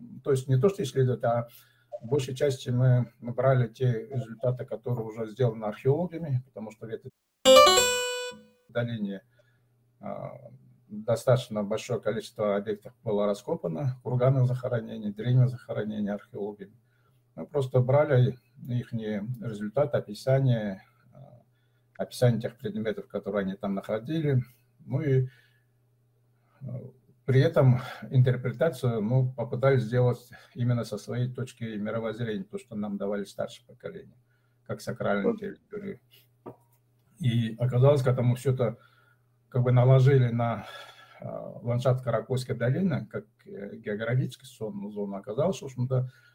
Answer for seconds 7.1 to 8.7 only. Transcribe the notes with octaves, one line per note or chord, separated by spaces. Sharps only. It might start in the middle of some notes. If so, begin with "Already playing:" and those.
C4
D5
F#4
B4